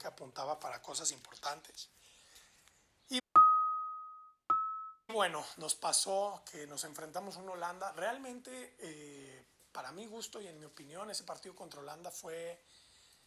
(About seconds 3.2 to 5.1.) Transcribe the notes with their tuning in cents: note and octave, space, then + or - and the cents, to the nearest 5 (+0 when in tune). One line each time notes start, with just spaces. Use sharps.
D#6 +20
E6 -30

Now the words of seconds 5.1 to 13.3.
bueno, nos pasó que nos enfrentamos a Holanda. Realmente, eh, para mi gusto y en mi opinión, ese partido contra Holanda fue,